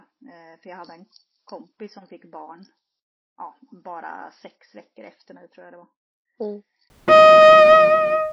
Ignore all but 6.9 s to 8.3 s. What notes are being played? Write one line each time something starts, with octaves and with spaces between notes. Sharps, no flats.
D#5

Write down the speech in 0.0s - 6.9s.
Eh, för jag hade en kompis som fick barn, ja, bara sex veckor efter mig tror jag det var. Mm.